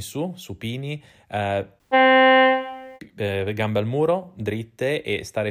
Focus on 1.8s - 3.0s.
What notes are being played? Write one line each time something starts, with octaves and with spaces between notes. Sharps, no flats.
C4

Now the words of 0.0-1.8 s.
su, supini, eh,